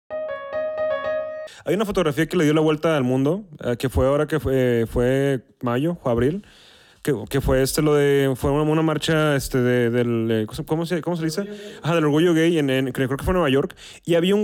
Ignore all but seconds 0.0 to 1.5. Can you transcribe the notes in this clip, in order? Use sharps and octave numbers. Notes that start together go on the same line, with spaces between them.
D#5
C#5
D#5
D#5
C#5
D#5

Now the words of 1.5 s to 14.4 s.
hay una fotografía que le dio la vuelta al mundo, eh, que fue ahora que fue, fue mayo o abril, que, que fue este lo de, fue una, una marcha este de, del, eh, ¿cómo se, cómo se dice? Ajá, del orgullo gay, en, en- creo que fue en Nueva York, y había un